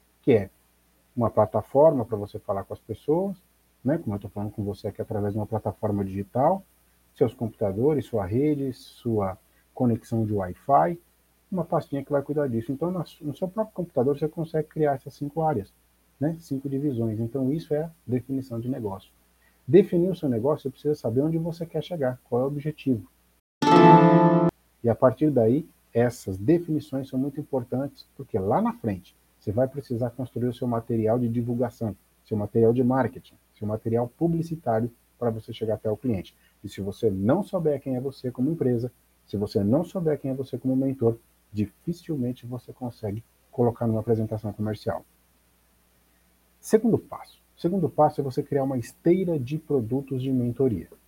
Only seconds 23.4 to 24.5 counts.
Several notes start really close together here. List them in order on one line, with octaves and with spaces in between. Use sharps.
D4 A4 F3 E3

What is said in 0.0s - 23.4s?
que é uma plataforma para você falar com as pessoas, né, como eu estou falando com você aqui através de uma plataforma digital, seus computadores, sua rede, sua conexão de Wi-Fi, uma pastinha que vai cuidar disso. Então, no seu próprio computador, você consegue criar essas cinco áreas, né, cinco divisões. Então, isso é a definição de negócio. Definir o seu negócio, você precisa saber onde você quer chegar, qual é o objetivo.